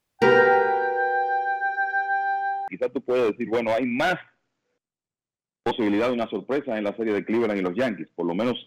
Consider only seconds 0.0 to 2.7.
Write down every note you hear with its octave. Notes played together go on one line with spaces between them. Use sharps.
F#4 G4 A#4 B4 G5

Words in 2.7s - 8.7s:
quizá tú puedes decir, bueno, hay más posibilidad de una sorpresa en la serie de Cleveland y los Yankees, por lo menos